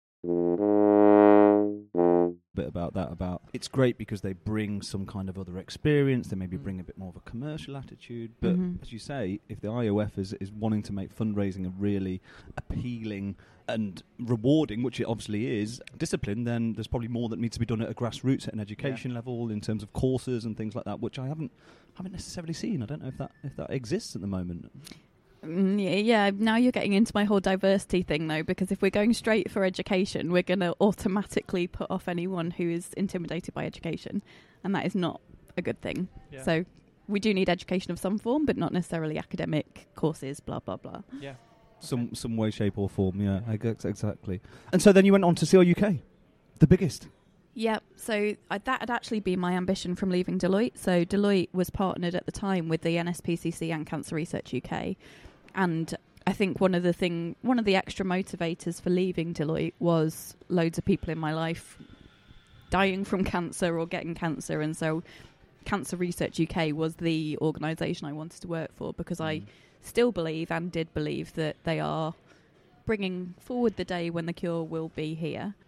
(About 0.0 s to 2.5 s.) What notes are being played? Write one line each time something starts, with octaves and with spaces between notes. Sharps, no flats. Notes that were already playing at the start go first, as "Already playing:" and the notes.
F2
G#2
F2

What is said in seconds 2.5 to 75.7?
bit about that. About it's great because they bring some kind of other experience. They maybe Mm. bring a bit more of a commercial attitude. But Mhm. as you say, if the IOF is is wanting to make fundraising a really appealing and rewarding, which it obviously is, discipline, then there's probably more that needs to be done at a grassroots at an education level in terms of courses and things like that, which I haven't haven't necessarily seen. I don't know if that if that exists at the moment. Mm, yeah, yeah, now you're getting into my whole diversity thing, though, because if we're going straight for education, we're going to automatically put off anyone who is intimidated by education, and that is not a good thing. Yeah. So we do need education of some form, but not necessarily academic courses, blah, blah, blah. yeah. Some some way, shape, or form. Yeah, I guess exactly. And so then you went on to CRUK, the biggest. Yeah, so I, that had actually been my ambition from leaving Deloitte. So Deloitte was partnered at the time with the NSPCC and Cancer Research UK, and I think one of the thing, one of the extra motivators for leaving Deloitte was loads of people in my life dying from cancer or getting cancer, and so Cancer Research UK was the organisation I wanted to work for because I mm. still believe and did believe that they are bringing forward the day when the cure will be here.